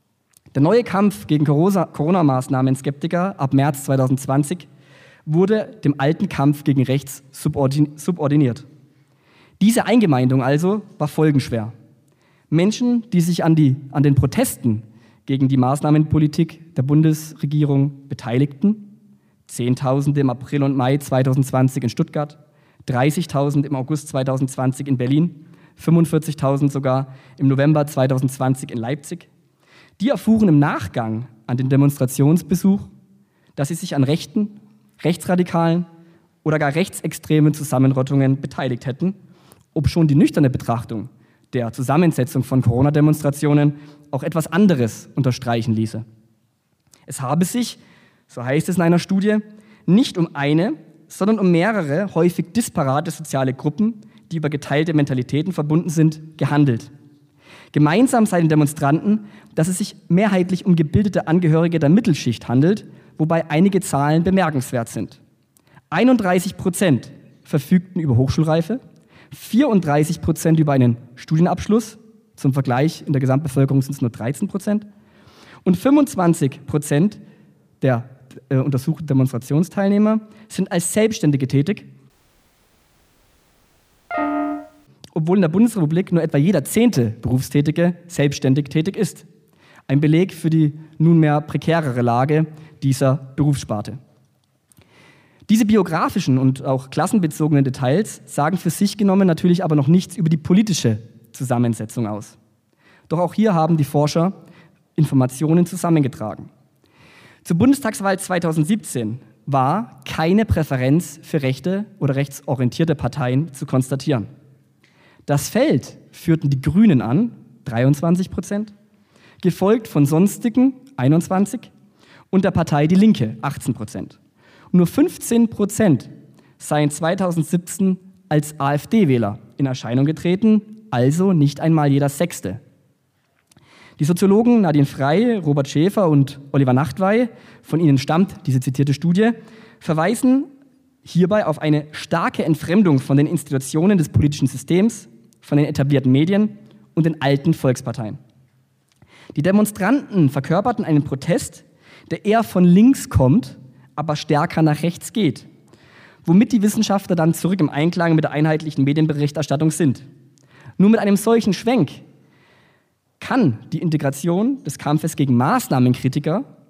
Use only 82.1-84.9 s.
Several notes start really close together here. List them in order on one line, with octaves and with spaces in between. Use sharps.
F5 D#5 D4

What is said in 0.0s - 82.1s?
Der neue Kampf gegen Corona-Maßnahmen-Skeptiker ab März 2020 wurde dem alten Kampf gegen rechts subordiniert. Diese Eingemeindung also war folgenschwer. Menschen, die sich an, die, an den Protesten gegen die Maßnahmenpolitik der Bundesregierung beteiligten, Zehntausende im April und Mai 2020 in Stuttgart, 30.000 im August 2020 in Berlin, 45.000 sogar im November 2020 in Leipzig, die erfuhren im Nachgang an den Demonstrationsbesuch, dass sie sich an rechten, rechtsradikalen oder gar rechtsextremen Zusammenrottungen beteiligt hätten, obschon die nüchterne Betrachtung der Zusammensetzung von Corona-Demonstrationen auch etwas anderes unterstreichen ließe. Es habe sich, so heißt es in einer Studie, nicht um eine, sondern um mehrere häufig disparate soziale Gruppen, die über geteilte Mentalitäten verbunden sind, gehandelt. Gemeinsam sei den Demonstranten, dass es sich mehrheitlich um gebildete Angehörige der Mittelschicht handelt, wobei einige Zahlen bemerkenswert sind. 31 Prozent verfügten über Hochschulreife, 34 Prozent über einen Studienabschluss, zum Vergleich in der Gesamtbevölkerung sind es nur 13 Prozent, und 25 Prozent der äh, untersuchten Demonstrationsteilnehmer sind als Selbstständige tätig,